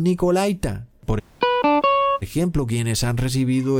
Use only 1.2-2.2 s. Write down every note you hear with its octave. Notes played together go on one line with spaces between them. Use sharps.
B4
D4
C#5